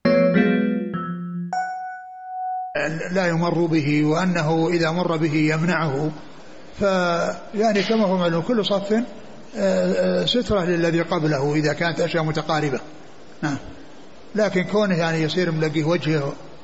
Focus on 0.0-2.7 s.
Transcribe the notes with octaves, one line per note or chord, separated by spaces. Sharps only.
F3 A3 B3 C#5
F#3 G#3 B3 F4
F3
F#5